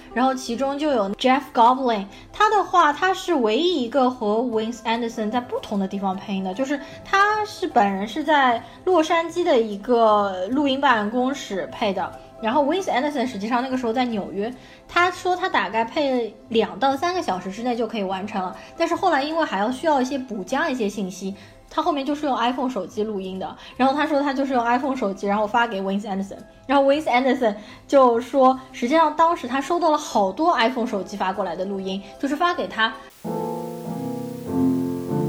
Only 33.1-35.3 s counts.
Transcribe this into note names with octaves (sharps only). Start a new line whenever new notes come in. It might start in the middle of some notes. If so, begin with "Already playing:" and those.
E3 A#3 F4 A4 C5
C3 E3 A#3
F2 C3 F3 A3 C4
D3 F3 A3